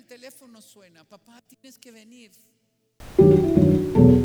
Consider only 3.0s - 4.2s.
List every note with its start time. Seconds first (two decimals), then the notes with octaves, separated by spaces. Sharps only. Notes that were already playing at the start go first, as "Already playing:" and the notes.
3.19 G2 D#3 F#3 G4
3.31 F#4
3.44 E4
3.55 G2 D#3 F#3 F#4
3.95 E2 B2 F#3 A4